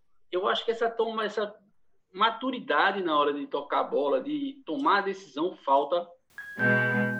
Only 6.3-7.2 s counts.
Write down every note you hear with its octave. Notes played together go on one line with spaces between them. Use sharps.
G#6
B2 G#3 B3 G6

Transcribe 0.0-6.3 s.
Eu acho que essa toma, essa maturidade na hora de tocar a bola, de tomar a decisão, falta